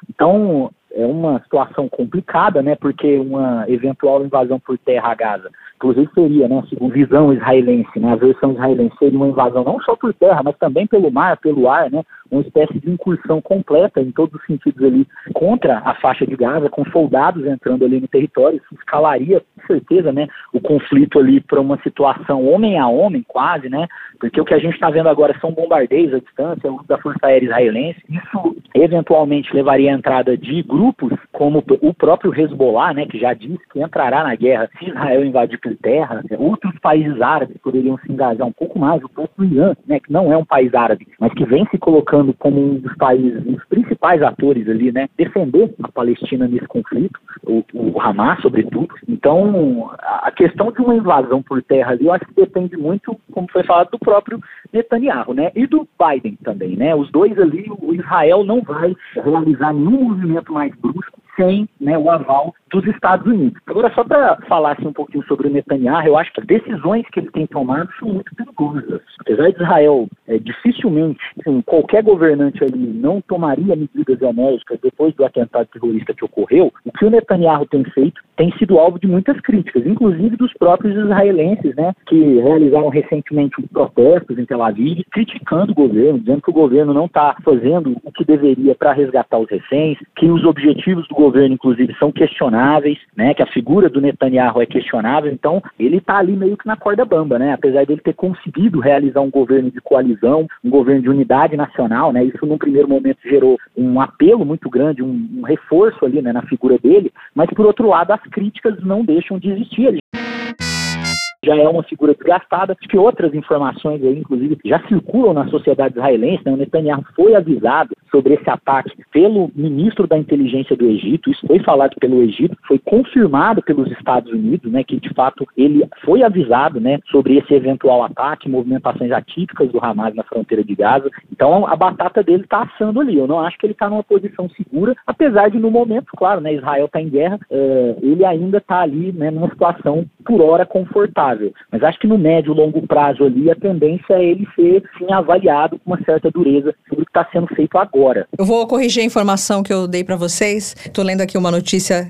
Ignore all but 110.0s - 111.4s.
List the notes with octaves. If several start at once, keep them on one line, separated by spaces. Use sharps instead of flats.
A#3 B3 D#4
E2 B4
F5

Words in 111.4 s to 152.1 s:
já é uma figura desgastada. Que outras informações aí, inclusive, já circulam na sociedade israelense. Né? O Netanyahu foi avisado sobre esse ataque pelo ministro da inteligência do Egito. Isso foi falado pelo Egito, foi confirmado pelos Estados Unidos, né, que de fato ele foi avisado, né, sobre esse eventual ataque, movimentações atípicas do Hamas na fronteira de Gaza. Então a batata dele está assando ali. Eu não acho que ele está numa posição segura, apesar de no momento, claro, né, Israel está em guerra, uh, ele ainda está ali, né, numa situação por hora confortável. Mas acho que no médio e longo prazo ali a tendência é ele ser sim avaliado com uma certa dureza sobre o que está sendo feito agora. Eu vou corrigir a informação que eu dei para vocês. Estou lendo aqui uma notícia